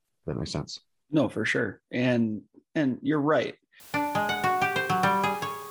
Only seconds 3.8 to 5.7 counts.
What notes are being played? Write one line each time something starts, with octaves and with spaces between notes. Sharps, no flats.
D4
G#3
F#5
F#4
G4
C5
F#3
G3
G#4
C#5